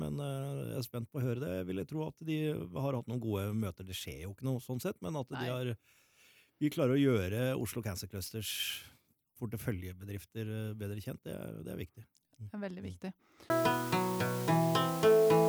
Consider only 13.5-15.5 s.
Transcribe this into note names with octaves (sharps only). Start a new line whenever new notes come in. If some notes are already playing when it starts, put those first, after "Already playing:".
Already playing: B2 E4
B3
F#3
B2
E3
C4
A3
E3